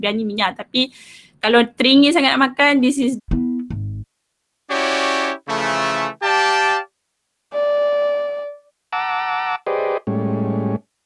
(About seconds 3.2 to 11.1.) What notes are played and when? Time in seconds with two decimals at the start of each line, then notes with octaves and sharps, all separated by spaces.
3.31 B3 E4
3.70 G#1
4.70 C#4 E4 F#4 G4 C#5 D5
5.48 C#3 E3 F3 A3
6.22 G4 D5 F5 G5 A5
7.53 D5
8.93 F#5 A5 A#5 D6 E6
9.67 G4 G#4 B4 C5 D5 D#5
10.07 A2 G3 G#3 C#4